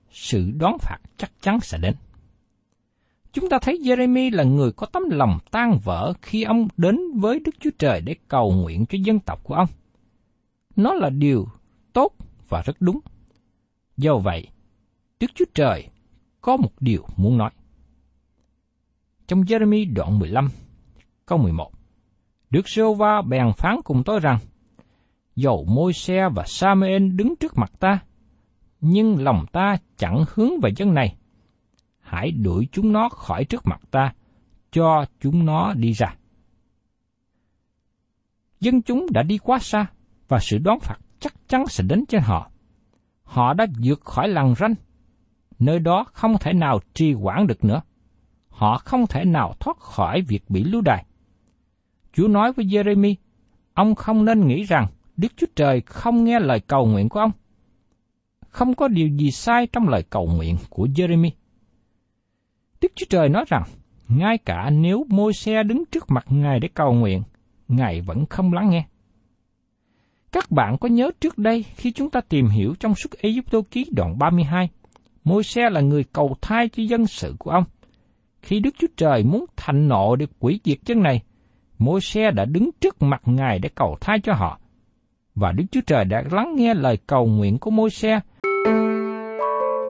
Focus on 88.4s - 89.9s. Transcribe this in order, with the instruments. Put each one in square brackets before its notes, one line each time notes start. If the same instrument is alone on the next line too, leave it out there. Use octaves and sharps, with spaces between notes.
[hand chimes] G4 E6 C#7
[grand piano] A3
[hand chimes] D5 B5 C#6
C5